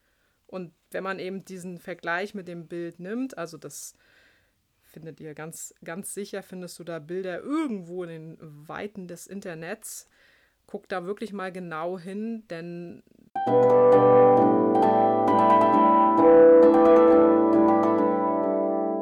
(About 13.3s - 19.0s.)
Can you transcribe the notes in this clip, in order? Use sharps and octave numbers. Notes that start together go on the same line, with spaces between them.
G5
B2 G3 B3 D4 B4 E5
B4
A4 D5
B2 G3 B3 D4 D5 G5
A2 G3 D4
G5
A2 G3 D4 E5 A5
A2 G3 D4 G5 B5
E5 A5
G5 B5
E5 A5
A2 G3 D4
E3 A3 D4
E3 A3 D4 E5 A5
D5 G5
B4 E5
A4 D5
A2 G3 D4
A2 G3 D4 E4
G4
E4 A4
A2 G3 D4
A2 G3 D4